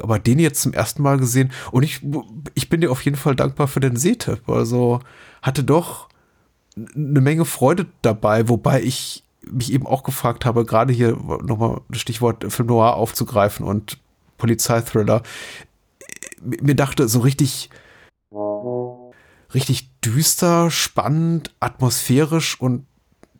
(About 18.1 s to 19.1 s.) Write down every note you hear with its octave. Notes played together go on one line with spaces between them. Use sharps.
G#2
B2